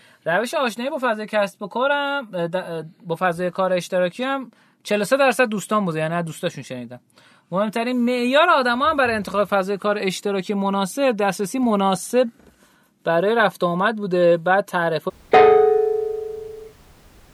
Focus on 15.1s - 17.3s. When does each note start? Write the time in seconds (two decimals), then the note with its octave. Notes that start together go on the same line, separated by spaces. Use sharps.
15.33 G#4 A4 D#5 F#5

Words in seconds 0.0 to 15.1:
روش آشنایی با فضای کسب و کارم با فضای کار اشتراکی هم 43 درصد دوستان بوده یعنی دوستاشون شنیدم. مهمترین معیار آدما هم برای انتخاب فضای کار اشتراکی مناسب دسترسی مناسب برای رفت آمد بوده. بعد تعرفه